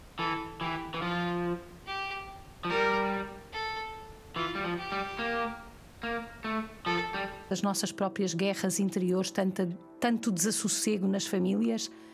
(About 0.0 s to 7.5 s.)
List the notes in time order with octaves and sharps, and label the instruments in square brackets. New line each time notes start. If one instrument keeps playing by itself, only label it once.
[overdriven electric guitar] E3 [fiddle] A4
[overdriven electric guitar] E3 [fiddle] G4
[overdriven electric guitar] E3
[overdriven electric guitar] F3 [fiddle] F4
[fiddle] G4
[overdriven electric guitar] F3
[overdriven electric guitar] G3 [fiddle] A#4
[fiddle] A4
[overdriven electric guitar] E3 [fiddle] F4
[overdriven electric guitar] G3
F3
[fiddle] G4
[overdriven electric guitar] G3
A#3
A#3
A3
[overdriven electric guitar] F3 [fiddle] A4
[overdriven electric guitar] G3